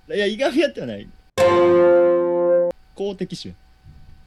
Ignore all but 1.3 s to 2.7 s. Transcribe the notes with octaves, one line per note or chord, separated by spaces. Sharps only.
F3 C4